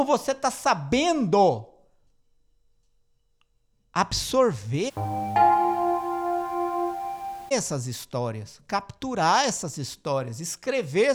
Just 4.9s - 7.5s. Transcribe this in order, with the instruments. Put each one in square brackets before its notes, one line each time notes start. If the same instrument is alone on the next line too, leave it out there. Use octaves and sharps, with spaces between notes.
[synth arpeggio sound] G#2 [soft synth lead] G5
[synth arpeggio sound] F4 [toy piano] G#5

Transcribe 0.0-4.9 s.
você tá sabendo absorver